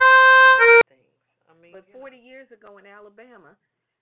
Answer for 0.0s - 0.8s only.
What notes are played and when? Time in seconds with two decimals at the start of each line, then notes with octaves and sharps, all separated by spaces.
0.01 C5
0.61 A#4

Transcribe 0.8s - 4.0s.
things. I mean, But you know. 40 years ago in Alabama,